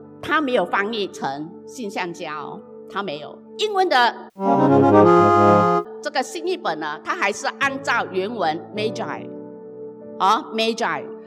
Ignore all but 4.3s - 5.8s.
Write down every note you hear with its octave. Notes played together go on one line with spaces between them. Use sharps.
G3
A#3 C#4
C#3 C4 D#4
G#2 C#4 F4
G#2 C#4 F4
D#4 G4
F3 F4 G#4
G#2
G#2
F3